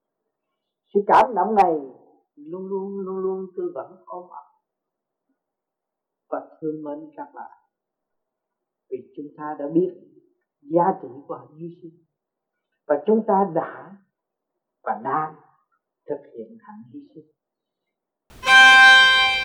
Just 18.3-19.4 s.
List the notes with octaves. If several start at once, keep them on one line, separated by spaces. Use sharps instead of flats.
C5 G5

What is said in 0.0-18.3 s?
sự cảm động này luôn luôn luôn luôn tôi vẫn ôm ấp và thương mến các bạn. Vì chúng ta đã biết giá trị của hạnh hy sinh và chúng ta đã và đang thực hiện hạnh hy sinh